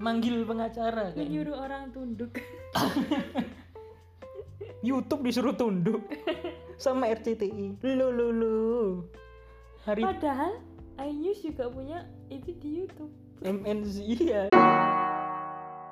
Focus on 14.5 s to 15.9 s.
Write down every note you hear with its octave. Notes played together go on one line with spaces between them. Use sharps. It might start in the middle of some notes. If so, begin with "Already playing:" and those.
D#2 D#3 F#3 F#4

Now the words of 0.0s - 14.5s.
manggil pengacara kayaknya. menyuruh orang tunduk. YouTube disuruh tunduk. Sama RCTI lu lu lu. Hari padahal iNews juga punya itu di YouTube. MNC iya